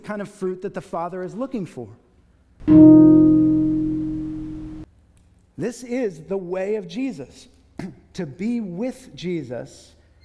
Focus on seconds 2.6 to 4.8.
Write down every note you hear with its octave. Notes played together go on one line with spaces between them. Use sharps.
C3 F3 D#4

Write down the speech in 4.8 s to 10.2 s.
This is the way of Jesus. to be with Jesus